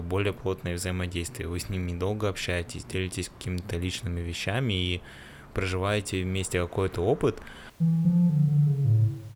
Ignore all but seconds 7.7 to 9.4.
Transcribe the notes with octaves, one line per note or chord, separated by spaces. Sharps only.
E3
F3
D3
D3
C#3
A2